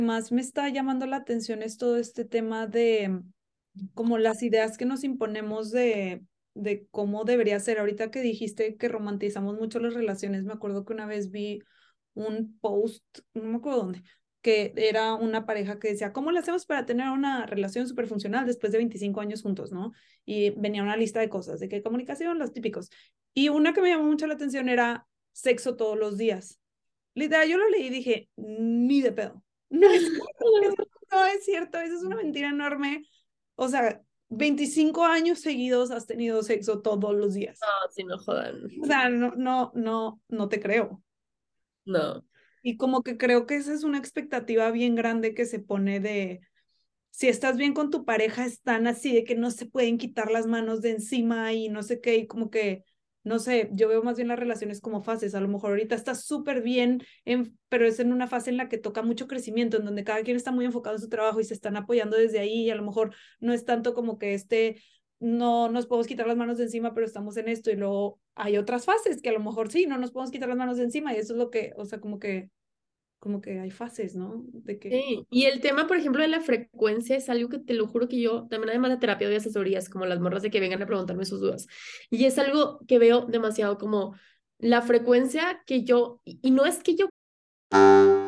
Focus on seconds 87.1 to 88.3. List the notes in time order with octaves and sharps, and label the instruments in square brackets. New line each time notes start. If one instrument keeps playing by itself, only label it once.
[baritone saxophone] G2 [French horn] G4